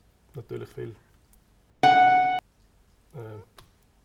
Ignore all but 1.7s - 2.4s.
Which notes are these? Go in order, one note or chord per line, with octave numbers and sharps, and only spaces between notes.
F#5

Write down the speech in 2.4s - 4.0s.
äh,